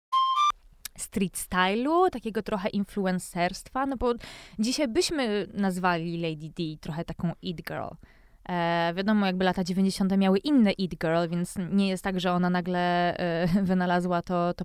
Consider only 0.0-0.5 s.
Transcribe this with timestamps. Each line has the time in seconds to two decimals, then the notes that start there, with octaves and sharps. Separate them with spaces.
0.12 C6
0.35 D6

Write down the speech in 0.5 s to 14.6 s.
street stylu, takiego trochę influencerstwa, no bo dzisiaj byśmy nazwali Lady D trochę taką it girl. E, wiadomo, jakby lata 90. miały inne It Girl, więc nie jest tak, że ona nagle e, wynalazła to, to